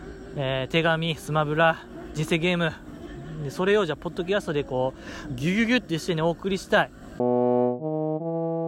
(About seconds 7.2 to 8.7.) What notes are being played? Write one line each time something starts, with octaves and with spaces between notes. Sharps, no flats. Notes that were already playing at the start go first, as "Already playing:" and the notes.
Already playing: B2
D#3
E3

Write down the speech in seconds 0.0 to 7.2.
えー、手紙、スマブラ、人生ゲーム、でそれをじゃあ、ポッドキャストでこう、ギュギュギュってしてね、お送りしたい。